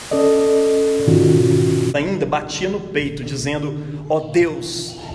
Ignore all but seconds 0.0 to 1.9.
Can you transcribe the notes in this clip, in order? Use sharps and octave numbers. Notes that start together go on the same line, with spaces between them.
C#4 A4 D5 D#5
G#2 B2 D#3 C#4 F4 F#4